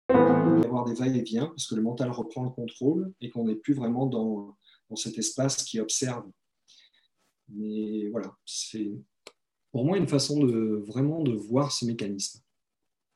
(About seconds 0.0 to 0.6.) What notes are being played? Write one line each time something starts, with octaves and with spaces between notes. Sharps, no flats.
C4
A2 E3 B3
A2 F#3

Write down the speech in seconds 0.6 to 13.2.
avoir des va-et-vient, parce que le mental reprend le contrôle et qu'on n'est plus vraiment dans, cet espace qui observe. Mais voilà, c'est pour moi une façon de vraiment de voir ce mécanisme.